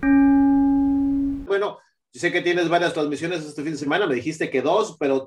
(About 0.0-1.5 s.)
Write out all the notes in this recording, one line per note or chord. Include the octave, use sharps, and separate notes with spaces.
C#4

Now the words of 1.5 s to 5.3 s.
Bueno, yo sé que tienes varias transmisiones este fin de semana, me dijiste que dos, pero